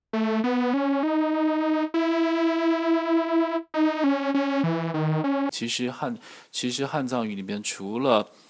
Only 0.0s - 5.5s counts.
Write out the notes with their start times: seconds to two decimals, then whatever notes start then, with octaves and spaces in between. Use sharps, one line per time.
0.13 A3
0.44 B3
0.74 C#4
1.03 D#4
1.94 E4
3.74 D#4
4.04 C#4
4.34 C#4
4.64 E3
4.94 D#3
5.24 C#4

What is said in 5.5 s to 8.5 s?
其实汉，其实汉藏语里边，除了